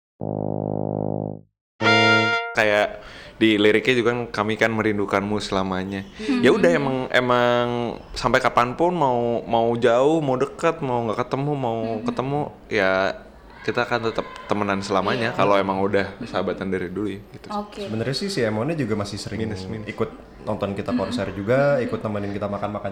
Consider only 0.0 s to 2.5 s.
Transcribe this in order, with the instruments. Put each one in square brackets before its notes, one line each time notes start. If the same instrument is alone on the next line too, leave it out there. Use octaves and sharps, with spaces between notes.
[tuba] G#1
[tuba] A2 [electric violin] A#4 F5